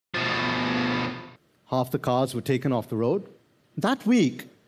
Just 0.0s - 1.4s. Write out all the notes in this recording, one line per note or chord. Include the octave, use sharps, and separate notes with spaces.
B2 F3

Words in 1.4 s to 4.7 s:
Half the cars were taken off the road. That week,